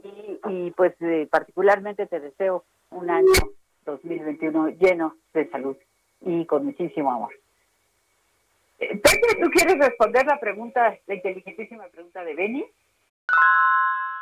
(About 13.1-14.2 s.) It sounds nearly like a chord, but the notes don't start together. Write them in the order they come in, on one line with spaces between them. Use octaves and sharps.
F#6 E6 C6 G#6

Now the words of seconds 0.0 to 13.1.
y, pues eh, particularmente te deseo un año 2021 lleno de salud y con muchísimo amor. Eh, Pepe, ¿tú quieres responder la pregunta, la inteligentísima pregunta de Benny?